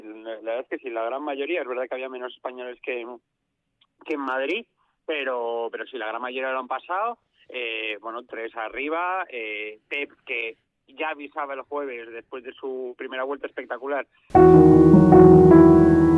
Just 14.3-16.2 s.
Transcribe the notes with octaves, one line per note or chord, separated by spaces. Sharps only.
E2 F#4
D#3
E2
F#3
E2 F#4
D#3
E4